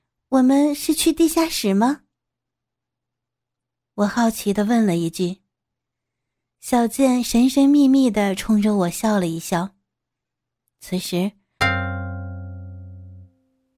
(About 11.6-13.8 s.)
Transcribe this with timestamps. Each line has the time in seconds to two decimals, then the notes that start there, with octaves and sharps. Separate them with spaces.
11.61 F#2 C4 F5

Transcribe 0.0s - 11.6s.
我们是去地下室吗？我好奇的问了一句。小健神神秘秘的冲着我笑了一笑。此时，